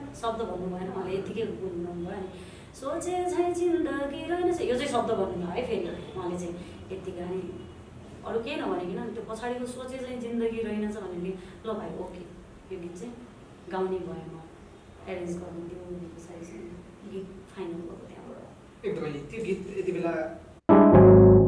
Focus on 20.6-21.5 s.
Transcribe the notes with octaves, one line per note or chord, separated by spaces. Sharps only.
G3 G#3 D4 E4
G#1 F#3 C4 G#5